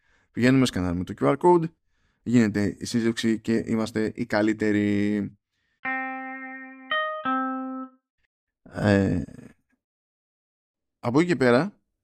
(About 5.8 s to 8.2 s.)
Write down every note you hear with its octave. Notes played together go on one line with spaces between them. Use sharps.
C4
D#5
C4